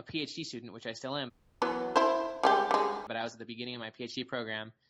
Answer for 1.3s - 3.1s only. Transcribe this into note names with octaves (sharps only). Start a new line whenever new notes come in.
E3 F#3 B3
E4 C5
G3 G#3 G4
G3 G#3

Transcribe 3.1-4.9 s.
but I was at the beginning of my PhD program